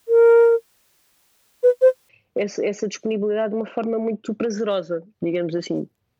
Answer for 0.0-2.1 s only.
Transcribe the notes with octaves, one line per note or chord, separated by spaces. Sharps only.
A#4
B4
C5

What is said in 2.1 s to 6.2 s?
essa, essa disponibilidade de uma forma muito prazerosa, digamos assim.